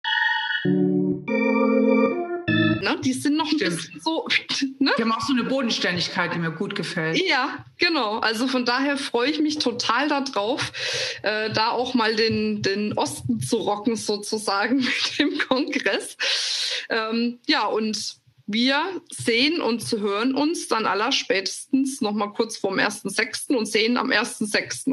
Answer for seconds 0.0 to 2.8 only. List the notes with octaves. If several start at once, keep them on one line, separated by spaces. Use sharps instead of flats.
A5 A#5 F#6 G#6
D3 F#3
A3 C4 A#4 D6
F4
A2 E3 D#4 E6 A6